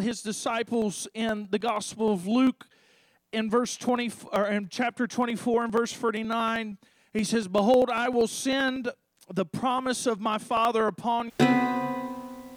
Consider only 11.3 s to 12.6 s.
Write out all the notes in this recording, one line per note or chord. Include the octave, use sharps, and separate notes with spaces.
B3 C4 B4